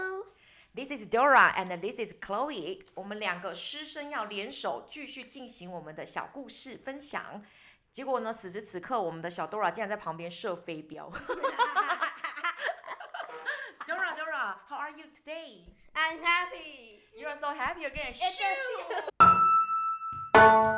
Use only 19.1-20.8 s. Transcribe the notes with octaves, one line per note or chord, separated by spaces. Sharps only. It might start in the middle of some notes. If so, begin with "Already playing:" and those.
E6
A3 C#6 F#6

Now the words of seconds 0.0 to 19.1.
Hello，this is Dora and this is Chloe。我们两个师生要联手继续进行我们的小故事分享。结果呢，此时此刻，我们的小 Dora 竟然在旁边射飞镖。Dora，Dora，how are you today？I'm happy。You are so happy again.